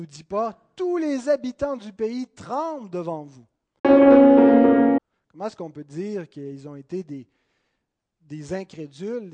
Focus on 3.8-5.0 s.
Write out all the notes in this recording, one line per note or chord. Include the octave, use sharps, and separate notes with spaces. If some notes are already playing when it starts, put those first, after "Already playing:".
C#4
C#4
B3
A#3
A#3